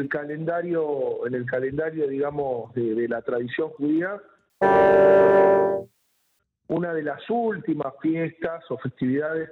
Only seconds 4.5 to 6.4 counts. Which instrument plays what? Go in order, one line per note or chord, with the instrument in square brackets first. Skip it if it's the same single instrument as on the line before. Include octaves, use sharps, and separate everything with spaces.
[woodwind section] F#2 A#2 D3 G3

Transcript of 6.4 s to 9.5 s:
una de las últimas fiestas o festividades,